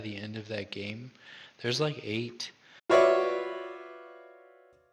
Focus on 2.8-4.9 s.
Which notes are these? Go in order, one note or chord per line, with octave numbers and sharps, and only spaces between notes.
F4 F#4 B4 C#5 D5 E5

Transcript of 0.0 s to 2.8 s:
the end of that game. There's like eight,